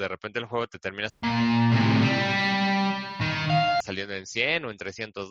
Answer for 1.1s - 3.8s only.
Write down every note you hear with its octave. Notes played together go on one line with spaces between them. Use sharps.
A#2
A2 C3
G3
D#3
F5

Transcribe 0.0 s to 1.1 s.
de repente el juego te termina